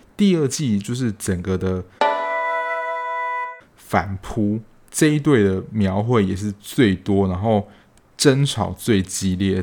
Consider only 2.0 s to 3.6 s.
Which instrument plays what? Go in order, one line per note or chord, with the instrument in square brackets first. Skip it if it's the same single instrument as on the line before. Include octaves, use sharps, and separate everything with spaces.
[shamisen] D4 [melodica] B4 [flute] E5